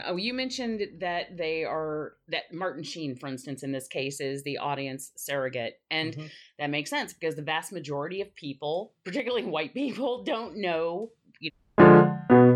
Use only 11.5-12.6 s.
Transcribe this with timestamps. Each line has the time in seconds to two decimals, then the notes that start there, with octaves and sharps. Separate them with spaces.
11.78 D3 F3 G#3
12.30 B2 B3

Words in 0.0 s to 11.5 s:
Oh, you mentioned that they are that Martin Sheen, for instance, in this case, is the audience surrogate, and Mhm. that makes sense because the vast majority of people, particularly white people, don't know you